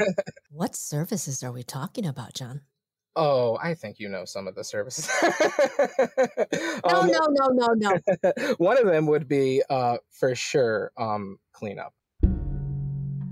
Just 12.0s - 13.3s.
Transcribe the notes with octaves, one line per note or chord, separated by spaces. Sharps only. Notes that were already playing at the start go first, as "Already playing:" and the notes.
C#3 F#3